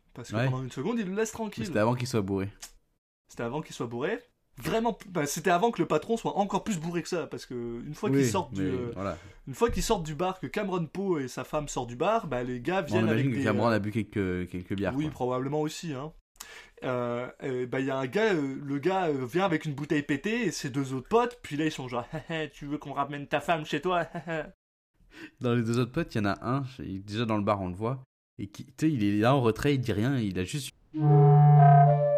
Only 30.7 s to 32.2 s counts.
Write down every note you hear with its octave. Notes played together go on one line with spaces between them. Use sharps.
D3 D#4
G#4
F5
D5